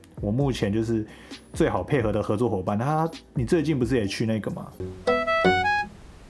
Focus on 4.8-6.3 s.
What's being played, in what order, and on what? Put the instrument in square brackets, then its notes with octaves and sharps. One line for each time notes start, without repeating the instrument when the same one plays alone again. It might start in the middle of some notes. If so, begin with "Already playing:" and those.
Already playing: [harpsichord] F#2
[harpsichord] B3 [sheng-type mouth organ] E5
[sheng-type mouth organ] E5
[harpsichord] F#2 [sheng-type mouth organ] F#5
[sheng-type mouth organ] G#5